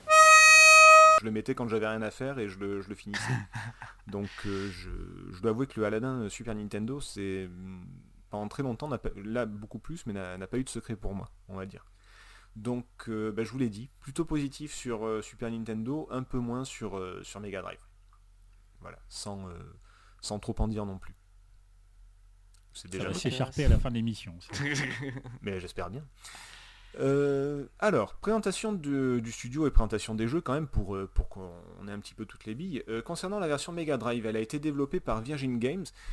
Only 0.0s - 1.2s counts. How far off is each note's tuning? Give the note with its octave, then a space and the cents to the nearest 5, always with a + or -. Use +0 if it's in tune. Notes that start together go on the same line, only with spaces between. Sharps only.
D#5 +25